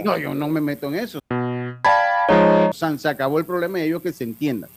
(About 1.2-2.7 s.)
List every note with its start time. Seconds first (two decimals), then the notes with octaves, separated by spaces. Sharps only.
1.31 B2
1.85 D5 F5 G5 A5 B5 G#6
2.29 F3 G#3 D#4 C#5 D#5 A#5